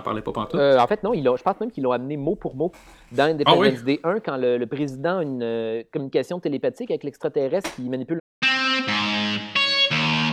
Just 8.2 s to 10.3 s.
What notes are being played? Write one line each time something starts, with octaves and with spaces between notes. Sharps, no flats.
C4
G#2
C#5
D#2